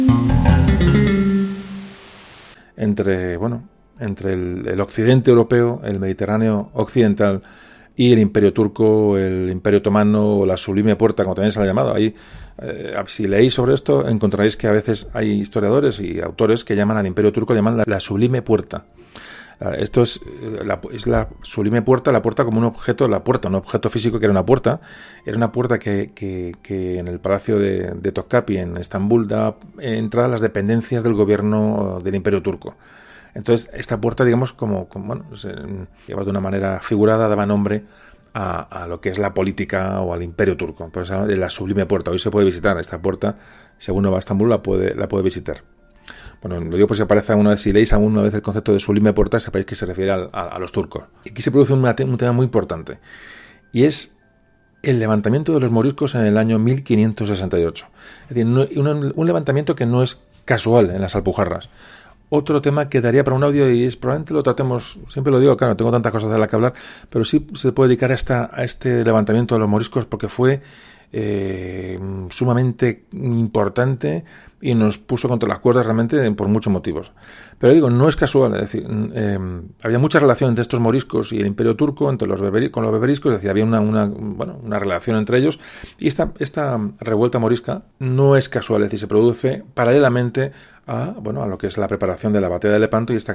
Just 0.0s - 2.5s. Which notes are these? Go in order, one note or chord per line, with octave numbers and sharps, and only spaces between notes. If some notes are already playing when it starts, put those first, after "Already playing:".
Already playing: C4
A#2
E1
E2 C3
C#2 G3
F3
C#3
G#3
G3